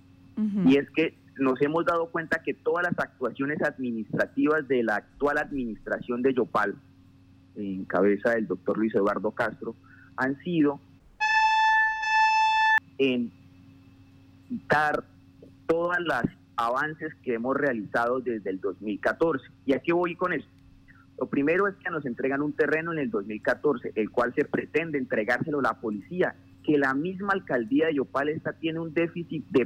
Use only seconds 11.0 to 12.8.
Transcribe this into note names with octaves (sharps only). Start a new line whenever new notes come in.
A5
A5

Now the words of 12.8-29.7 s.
en quitar todas las avances que hemos realizado desde el 2014. ¿Y aquí voy con esto? Lo primero es que nos entregan un terreno en el 2014, el cual se pretende entregárselo a la policía, que la misma alcaldía de Yopal esta tiene un déficit de